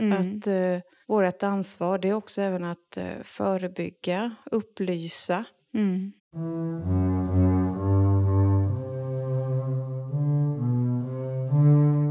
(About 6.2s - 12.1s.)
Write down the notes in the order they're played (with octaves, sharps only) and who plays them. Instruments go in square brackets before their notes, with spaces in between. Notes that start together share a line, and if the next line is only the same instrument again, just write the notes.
[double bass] E3
F#2
F#2
G2
G2
C3
D3
B2
C3
D3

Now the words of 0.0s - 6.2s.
Mm. Att eh, vårt ansvar det är också även att eh, förebygga, upplysa. Mm.